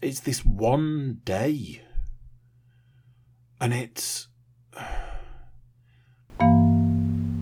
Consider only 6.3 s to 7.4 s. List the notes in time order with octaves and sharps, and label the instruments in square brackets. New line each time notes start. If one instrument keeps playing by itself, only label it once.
[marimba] G2 E3 A#3 F5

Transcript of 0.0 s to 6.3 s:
It's this one day, and it's